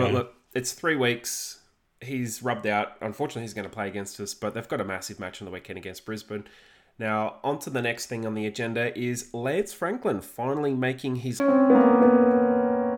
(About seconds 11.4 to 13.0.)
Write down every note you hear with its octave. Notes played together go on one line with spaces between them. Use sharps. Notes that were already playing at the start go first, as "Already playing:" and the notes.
Already playing: C#4
C4
B3
A#3
B3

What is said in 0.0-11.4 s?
But look, it's three weeks. He's rubbed out. Unfortunately, he's going to play against us, but they've got a massive match on the weekend against Brisbane. Now, on to the next thing on the agenda is Lance Franklin finally making his